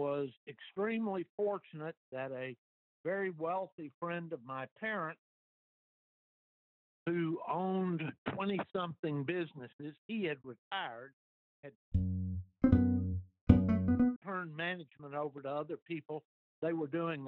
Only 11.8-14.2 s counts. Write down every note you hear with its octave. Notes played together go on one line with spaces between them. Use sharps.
F#2
C4
F#2 B3
F#2 B3
A3
B3
B3